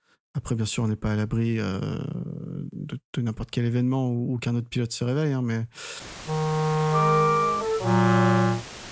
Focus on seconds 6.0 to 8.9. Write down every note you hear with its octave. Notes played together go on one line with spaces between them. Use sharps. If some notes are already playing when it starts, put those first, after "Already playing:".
D#3
G#3 A#4 D6
A4
A#2 F#3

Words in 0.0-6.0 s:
Après bien sûr on n'est pas à l'abri euh, de, n'importe quel événement ou, qu'un autre pilote se réveille hein, mais